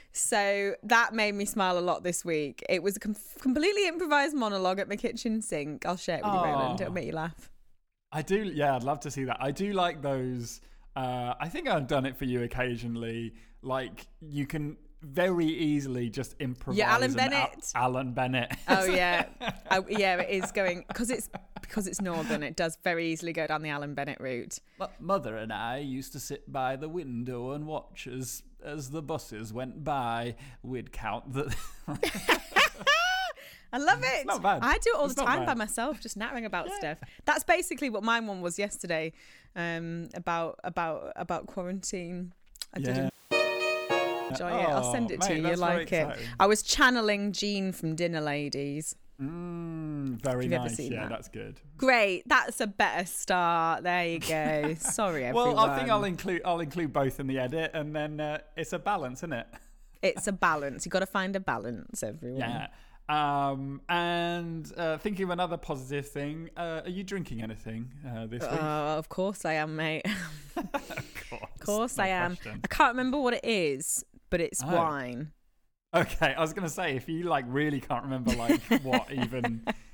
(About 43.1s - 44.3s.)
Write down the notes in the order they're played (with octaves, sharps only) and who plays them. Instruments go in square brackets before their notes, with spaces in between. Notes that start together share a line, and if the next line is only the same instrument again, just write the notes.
[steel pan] D#4 F#4 A#4 D5 [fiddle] D#5
[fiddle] D#5
[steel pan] F4 A#4 D#5 G#5 [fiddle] C#5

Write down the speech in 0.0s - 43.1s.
So that made me smile a lot this week. It was a com- completely improvised monologue at my kitchen sink. I'll share it with you, Roland. It'll make you laugh. I do, yeah, I'd love to see that. I do like those. Uh, I think I've done it for you occasionally. Like you can very easily just improvise. Yeah, Alan an Al- Bennett. Alan Bennett. Oh yeah, oh, yeah. It is going because it's because it's northern. It does very easily go down the Alan Bennett route. My mother and I used to sit by the window and watch as as the buses went by. We'd count the. I love it. not bad. I do it all It's the not time by myself, just nattering about stuff. That's basically what my one was yesterday, um, about about about quarantine. I did Yeah.